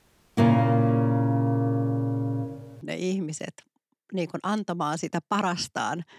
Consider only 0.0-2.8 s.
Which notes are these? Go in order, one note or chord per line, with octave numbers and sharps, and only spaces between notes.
A#2 C#3 A#3 E4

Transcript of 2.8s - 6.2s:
ne ihmiset niin kuin antamaan sitä parastaan